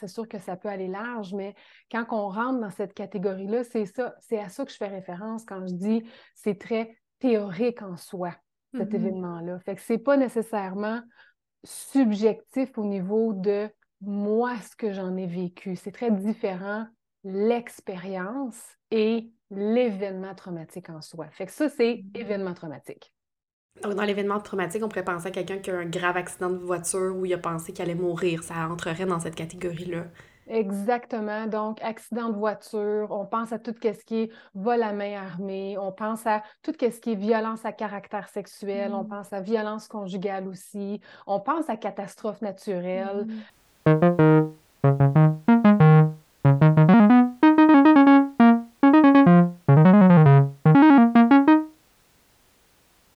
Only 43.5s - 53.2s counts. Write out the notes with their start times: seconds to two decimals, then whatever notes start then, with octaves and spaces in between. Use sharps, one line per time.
43.86 D#3
44.02 F3
44.19 D#3
44.84 C#3
45.00 C#3
45.15 D#3
45.48 A#3
45.64 G#3
45.80 D#3
46.45 C#3
46.61 D#3
46.77 D#3
46.89 F#3
46.94 A#3
47.00 G#3
47.10 B3
47.43 D#4
47.58 D#4
47.69 D#4
47.74 C#4
47.85 D#4
47.96 C#4
48.07 C#4
48.40 A#3
48.83 C#4
48.93 D#4
49.04 C#4
49.15 C#4
49.26 F3
49.68 C#3
49.77 D#3
49.85 F#3
49.93 G#3
50.01 F#3
50.10 F3
50.17 D#3
50.26 C#3
50.66 D#3
50.75 C#4
50.82 D#4
50.90 C#4
50.98 A#3
51.15 A#3
51.31 C#4
51.48 D#4